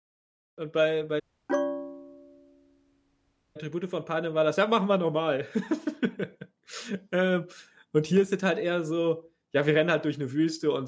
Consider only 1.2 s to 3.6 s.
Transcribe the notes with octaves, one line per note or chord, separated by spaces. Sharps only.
C#4 F4 D5 C#6